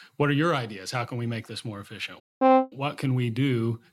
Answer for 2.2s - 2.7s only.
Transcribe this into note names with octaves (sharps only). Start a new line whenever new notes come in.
C4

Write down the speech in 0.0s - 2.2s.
what are your ideas? How can we make this more efficient?